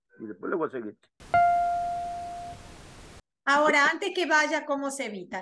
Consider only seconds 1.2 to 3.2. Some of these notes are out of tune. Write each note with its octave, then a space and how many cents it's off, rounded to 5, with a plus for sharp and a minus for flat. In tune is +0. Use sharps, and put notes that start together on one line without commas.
F5 +0